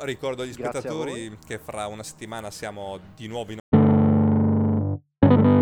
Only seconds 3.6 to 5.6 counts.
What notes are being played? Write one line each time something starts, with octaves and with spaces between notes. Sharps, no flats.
G2 D3 A3
G2 D3 C#4
B3
A3
B3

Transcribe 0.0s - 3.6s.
ricordo agli spettatori che fra una settimana siamo di nuovo in